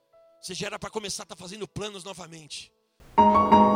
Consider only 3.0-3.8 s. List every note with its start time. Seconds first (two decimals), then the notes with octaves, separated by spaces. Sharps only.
3.18 G#3 A#5
3.35 C#6
3.51 G#3 A#5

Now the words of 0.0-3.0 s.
Você já era para começar a estar tá fazendo planos novamente.